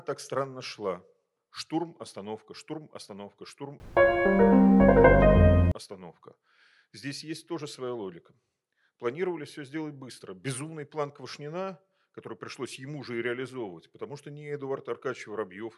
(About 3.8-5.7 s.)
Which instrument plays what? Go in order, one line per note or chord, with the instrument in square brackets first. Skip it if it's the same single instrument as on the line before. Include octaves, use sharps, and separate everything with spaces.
[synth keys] F4 [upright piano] C#5
[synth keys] G3
[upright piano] A#4
[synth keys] C4
[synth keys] G1 [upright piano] C#5
[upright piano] C5
A#4
[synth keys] G1 [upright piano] C5
[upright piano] C#5
D#5
[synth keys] F2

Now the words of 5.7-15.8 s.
остановка. Здесь есть тоже своя логика. Планировали все сделать быстро. Безумный план Квашнина который пришлось ему же и реализовывать, потому что ни Эдуард Аркадьевич Воробьев,